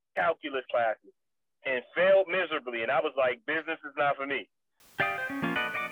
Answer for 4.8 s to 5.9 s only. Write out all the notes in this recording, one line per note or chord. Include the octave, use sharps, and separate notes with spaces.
G4 D5 F5 G5 D#6
C5
C#4
F3 A#3 C#4 F4
A4 B4 D5 D#5 F#5
D5 D#5 F#5 C6 D6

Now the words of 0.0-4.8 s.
calculus classes, and failed miserably. And I was like, business is not for me.